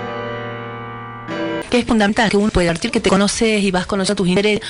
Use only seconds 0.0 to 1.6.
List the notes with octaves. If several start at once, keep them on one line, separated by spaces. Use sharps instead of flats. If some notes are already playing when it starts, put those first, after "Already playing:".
Already playing: A#2 G3 B3
E3 G3 A#3